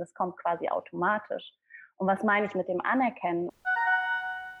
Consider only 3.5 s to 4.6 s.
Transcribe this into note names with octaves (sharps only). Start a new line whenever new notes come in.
F#5
A#5
F#5